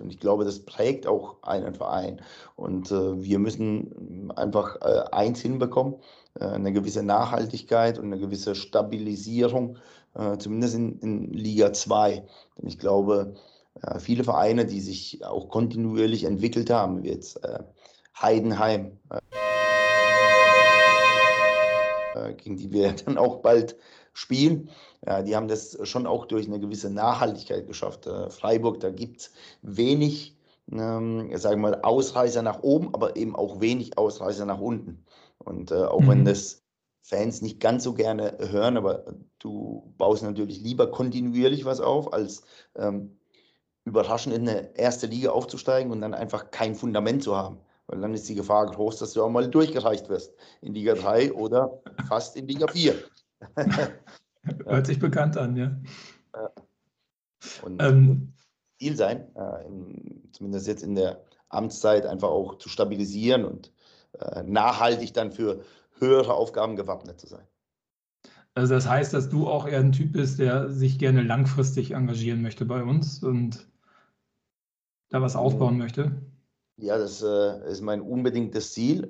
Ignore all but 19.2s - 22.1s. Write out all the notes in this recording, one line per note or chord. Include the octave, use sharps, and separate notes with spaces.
C5 D#5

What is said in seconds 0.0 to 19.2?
Und ich glaube, das prägt auch einen Verein. Und äh, wir müssen einfach äh, eins hinbekommen, äh, eine gewisse Nachhaltigkeit und eine gewisse Stabilisierung, äh, zumindest in, in Liga 2. Denn ich glaube, äh, viele Vereine, die sich auch kontinuierlich entwickelt haben, wie jetzt äh, Heidenheim,